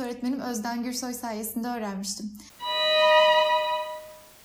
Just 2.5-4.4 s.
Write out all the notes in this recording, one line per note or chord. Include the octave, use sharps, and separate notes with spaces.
D#5 B5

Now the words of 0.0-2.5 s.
öğretmenim Özden Gürsoy sayesinde öğrenmiştim.